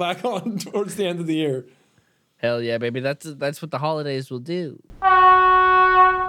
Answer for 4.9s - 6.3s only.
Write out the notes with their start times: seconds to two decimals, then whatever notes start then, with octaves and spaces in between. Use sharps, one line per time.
5.04 F#4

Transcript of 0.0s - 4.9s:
back on towards the end of the year. Hell yeah, baby. That's that's what the holidays will do.